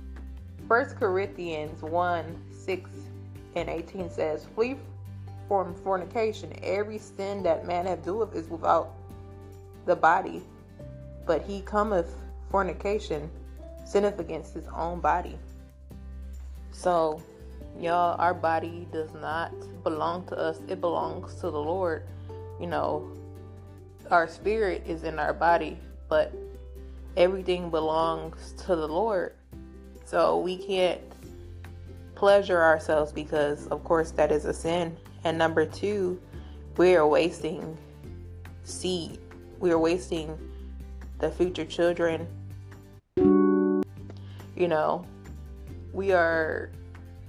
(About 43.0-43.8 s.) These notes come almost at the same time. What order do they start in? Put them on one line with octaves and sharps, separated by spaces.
F#4 D4 G3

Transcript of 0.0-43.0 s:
1 Corinthians 1, 6 and 18 says, Flee from fornication. Every sin that man hath doeth is without the body, but he cometh fornication, sinneth against his own body. So, y'all, our body does not belong to us, it belongs to the Lord. You know, our spirit is in our body, but everything belongs to the Lord. So we can't pleasure ourselves because, of course, that is a sin. And number two, we are wasting seed. We are wasting the future children.